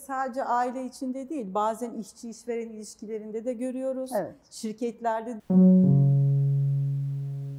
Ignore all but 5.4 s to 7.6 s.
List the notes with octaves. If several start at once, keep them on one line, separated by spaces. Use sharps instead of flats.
F#3
C#3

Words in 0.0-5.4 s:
sadece aile içinde değil. Bazen işçi işveren ilişkilerinde de görüyoruz. Evet. Şirketlerde